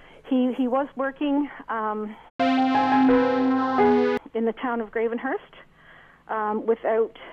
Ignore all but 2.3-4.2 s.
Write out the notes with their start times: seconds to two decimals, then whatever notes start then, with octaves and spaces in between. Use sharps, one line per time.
2.39 C4 F5
2.57 G5
2.75 G#5
2.92 G#5
3.09 B4
3.78 B3 G#4